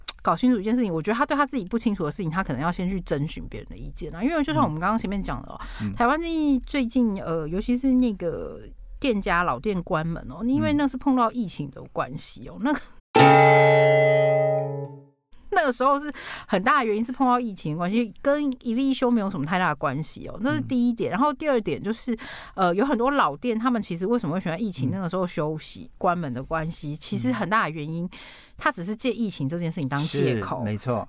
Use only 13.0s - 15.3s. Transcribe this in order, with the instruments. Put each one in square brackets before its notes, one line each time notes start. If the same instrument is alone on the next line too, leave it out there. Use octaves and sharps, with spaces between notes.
[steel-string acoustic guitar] C#3 A4 [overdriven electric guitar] D#5 G5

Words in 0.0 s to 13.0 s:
搞清楚一件事情。我觉得他对他自己不清楚的事情，他可能要先去征询别人的意见啊。因为就像我们刚刚前面讲的哦，嗯、台湾最近呃，尤其是那个店家老店关门哦，因为那是碰到疫情的关系哦，那个。